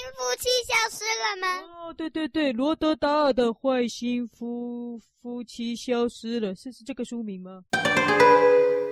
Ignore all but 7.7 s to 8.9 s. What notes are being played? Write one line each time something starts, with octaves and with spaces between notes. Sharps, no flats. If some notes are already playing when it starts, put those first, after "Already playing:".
G5
D5
C5
G#4
B4